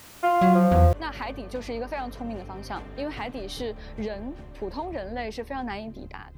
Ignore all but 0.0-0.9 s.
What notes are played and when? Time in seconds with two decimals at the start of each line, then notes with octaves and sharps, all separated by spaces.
0.23 F4
0.41 F#3
0.55 F3
0.71 E2